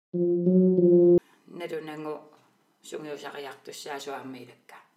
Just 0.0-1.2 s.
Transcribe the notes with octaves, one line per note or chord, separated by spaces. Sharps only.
F3
F#3
F3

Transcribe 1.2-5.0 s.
налунангу сунгиусариартуссаасуаммилакка